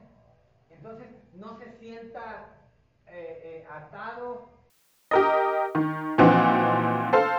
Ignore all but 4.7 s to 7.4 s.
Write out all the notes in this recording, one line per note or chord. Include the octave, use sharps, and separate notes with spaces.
G4 A#4 D#5
D#3
A#2 E3 F3 C4 D#4 F#4
A4 C5 F5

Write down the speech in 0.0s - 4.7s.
Entonces, no se sienta eh, eh, atado,